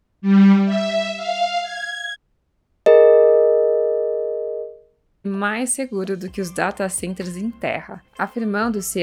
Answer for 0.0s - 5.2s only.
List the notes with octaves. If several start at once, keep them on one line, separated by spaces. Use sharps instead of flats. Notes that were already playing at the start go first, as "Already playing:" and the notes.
G3
E5
F5
G#6
G#4 A#4 D#5